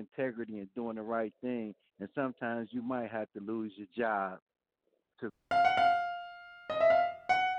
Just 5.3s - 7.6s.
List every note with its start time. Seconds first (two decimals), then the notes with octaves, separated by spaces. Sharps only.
5.51 F5
5.65 F#5
5.77 F5
6.70 D#5
6.81 E5
6.90 F5
7.29 F#5